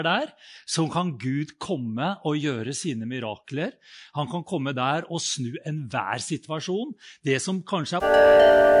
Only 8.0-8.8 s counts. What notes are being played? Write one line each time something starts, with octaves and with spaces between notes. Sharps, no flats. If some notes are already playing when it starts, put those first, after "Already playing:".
Already playing: A#3 D4 G4 A4 D5 D#5
D#5
E5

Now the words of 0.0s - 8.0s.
der så kan Gud komme og gjøre sine mirakler. Han kan komme der og snu enhver situasjon. Det som kanskje